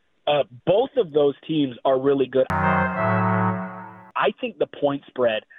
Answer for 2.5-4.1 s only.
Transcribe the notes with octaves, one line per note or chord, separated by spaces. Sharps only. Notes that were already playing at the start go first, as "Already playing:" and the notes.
Already playing: F#2 D#3 F#3
C5
A2 F#3 E5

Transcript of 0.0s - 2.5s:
Uh, both of those teams are really good.